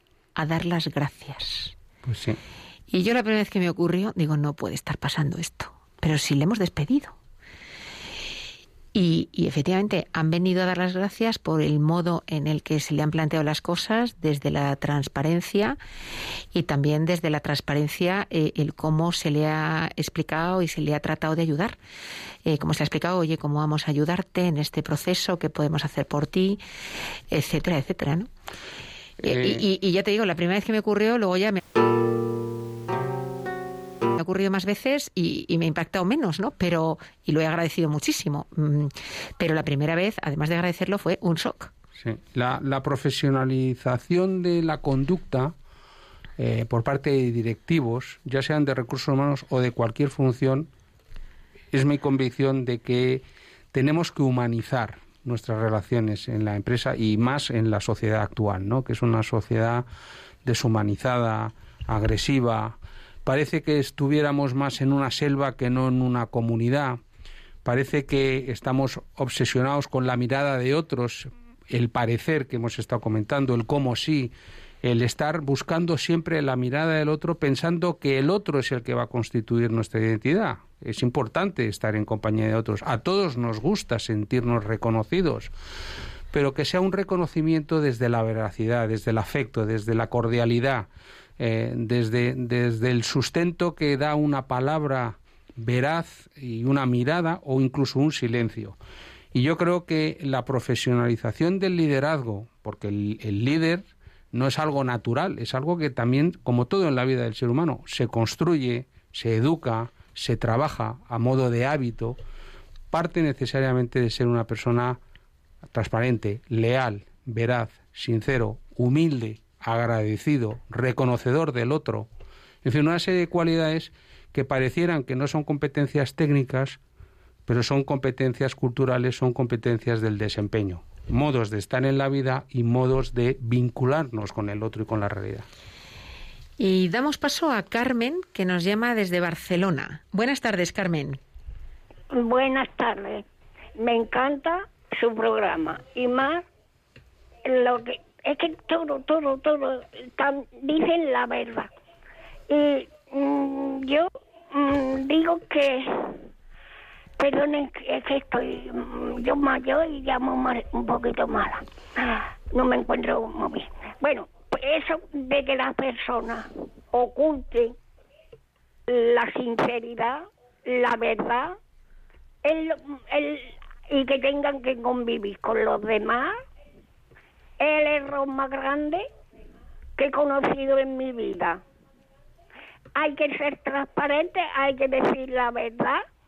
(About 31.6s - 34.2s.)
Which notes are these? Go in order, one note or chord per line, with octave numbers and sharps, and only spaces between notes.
A#2 G3 A4
C3 F#3 G4
F#4
A#2 G3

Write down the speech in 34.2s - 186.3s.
ha ocurrido más veces y, y, me ha impactado menos, ¿no? Pero, y lo he agradecido muchísimo. Mm, Pero la primera vez, además de agradecerlo, fue un shock. Sí. La, la profesionalización de la conducta eh, por parte de directivos, ya sean de recursos humanos o de cualquier función, es mi convicción de que tenemos que humanizar nuestras relaciones en la empresa y más en la sociedad actual, ¿no? Que es una sociedad deshumanizada, agresiva. Parece que estuviéramos más en una selva que no en una comunidad. Parece que estamos obsesionados con la mirada de otros, el parecer que hemos estado comentando, el cómo sí, el estar buscando siempre la mirada del otro pensando que el otro es el que va a constituir nuestra identidad. Es importante estar en compañía de otros. A todos nos gusta sentirnos reconocidos, pero que sea un reconocimiento desde la veracidad, desde el afecto, desde la cordialidad, eh, desde, desde el sustento que da una palabra veraz y una mirada o incluso un silencio. Y yo creo que la profesionalización del liderazgo, porque el, el líder no es algo natural, es algo que también, como todo en la vida del ser humano, se construye, se educa, se trabaja a modo de hábito, parte necesariamente de ser una persona transparente, leal, veraz, sincero, humilde, agradecido, reconocedor del otro. En fin, una serie de cualidades que parecieran que no son competencias técnicas, pero son competencias culturales, son competencias del desempeño, modos de estar en la vida y modos de vincularnos con el otro y con la realidad. Y damos paso a Carmen, que nos llama desde Barcelona. Buenas tardes, Carmen. Buenas tardes. Me encanta su programa y más lo que es que todo, todo, todo dicen la verdad. Y mmm, yo mmm, digo que, perdonen, es que estoy mmm, yo mayor y llamo mal, un poquito mala. No me encuentro muy bien. Bueno, pues eso de que la persona oculte la sinceridad, la verdad, el, el, y que tengan que convivir con los demás, el error más grande que he conocido en mi vida. hay que ser transparente, hay que decir la verdad,